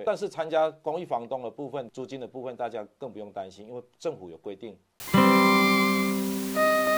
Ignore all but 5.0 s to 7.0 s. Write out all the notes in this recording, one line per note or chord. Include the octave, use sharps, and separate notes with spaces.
G3 C4 C6 D6
D#5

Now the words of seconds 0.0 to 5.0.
但是参加公益房东的部分，租金的部分，大家更不用担心，因为政府有规定，